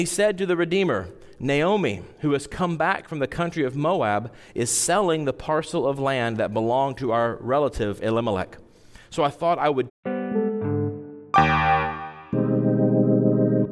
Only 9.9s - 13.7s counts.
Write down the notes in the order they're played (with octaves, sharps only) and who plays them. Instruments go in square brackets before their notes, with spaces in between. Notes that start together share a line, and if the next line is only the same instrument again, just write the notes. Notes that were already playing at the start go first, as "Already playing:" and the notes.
[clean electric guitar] G3 B3 [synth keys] C5
[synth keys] G#3 A4
[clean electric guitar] G#2 D3
[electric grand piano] D#2 G5 D6
[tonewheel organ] B2 D#3 G3 G#3 C4 D#4